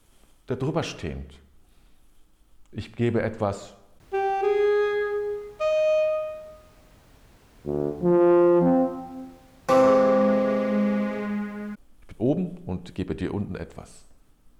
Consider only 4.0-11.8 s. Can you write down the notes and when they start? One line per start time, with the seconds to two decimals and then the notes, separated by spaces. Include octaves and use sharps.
4.13 G4
4.43 G#4
5.60 D#5
7.65 D2
8.03 F3
8.62 C4
9.69 C3 E3 G#3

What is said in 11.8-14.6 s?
ich bin oben und gebe dir unten etwas.